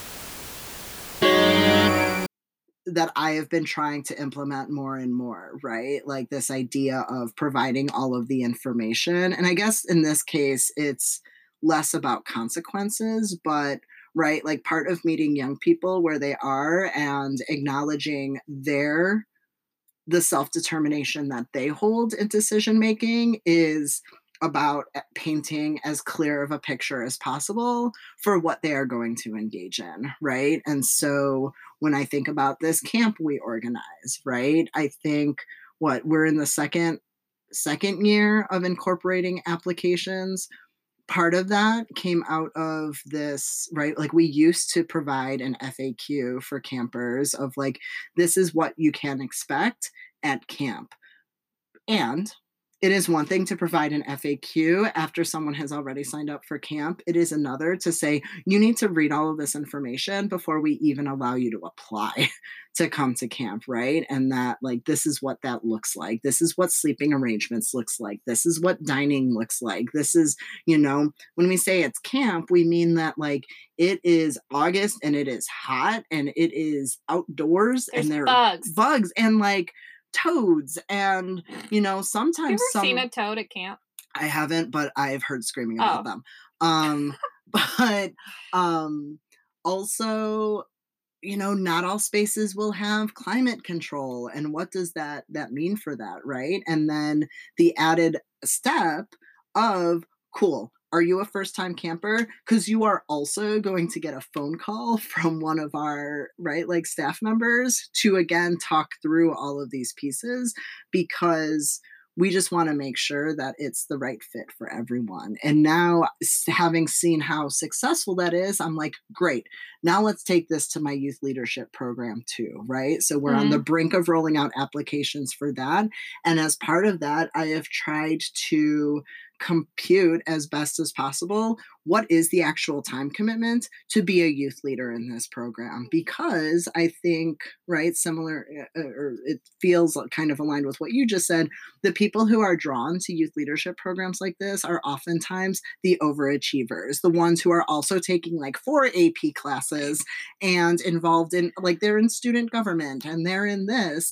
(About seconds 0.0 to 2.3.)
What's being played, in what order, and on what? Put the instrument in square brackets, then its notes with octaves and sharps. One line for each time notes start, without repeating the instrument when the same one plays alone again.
[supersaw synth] G2 F#3 D7 [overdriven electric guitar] G#3 [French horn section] D#4 [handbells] F#4 C#5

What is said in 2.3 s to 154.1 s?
that I have been trying to implement more and more, right? Like this idea of providing all of the information. And I guess in this case, it's less about consequences, but right? Like part of meeting young people where they are and acknowledging their the self-determination that they hold in decision making is about eh, painting as clear of a picture as possible for what they are going to engage in, right? And so when I think about this camp we organize, right? I think what we're in the second second year of incorporating applications part of that came out of this right like we used to provide an faq for campers of like this is what you can expect at camp. And it is one thing to provide an FAQ after someone has already signed up for camp. It is another to say, you need to read all of this information before we even allow you to apply to come to camp, right? And that, like, this is what that looks like. This is what sleeping arrangements looks like. This is what dining looks like. This is, you know, when we say it's camp, we mean that, like, it is August and it is hot and it is outdoors there's and there bugs bugs and like toads and you know sometimes some seen a toad at camp? I haven't but i've heard screaming about Oh. them. Um but um also you know not all spaces will have climate control and what does that that mean for that right? And then the added step of cool are you a first time camper because you are also going to get a phone call from one of our right like staff members to again talk through all of these pieces because we just want to make sure that it's the right fit for everyone. And now, having seen how successful that is, I'm like, great. Now let's take this to my youth leadership program too, right? So we're on the mm-hmm. brink of rolling out applications for that. And as part of that, I have tried to compute as best as possible what is the actual time commitment to be a youth leader in this program. Because i think right similar uh, or it feels kind of aligned with what you just said the people who are drawn to youth leadership programs like this are oftentimes the overachievers the ones who are also taking like four ap classes and involved in like they're in student government and they're in this.